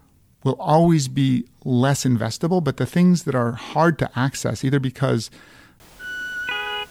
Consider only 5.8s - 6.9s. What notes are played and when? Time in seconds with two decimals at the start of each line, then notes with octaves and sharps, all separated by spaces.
6.02 F#6
6.49 G#4 B4